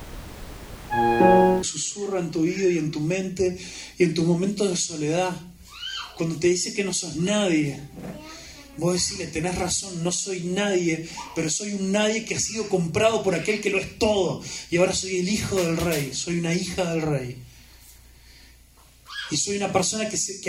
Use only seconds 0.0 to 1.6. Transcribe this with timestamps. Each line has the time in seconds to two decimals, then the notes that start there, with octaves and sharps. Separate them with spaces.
0.91 A#2 G#5
1.20 F#3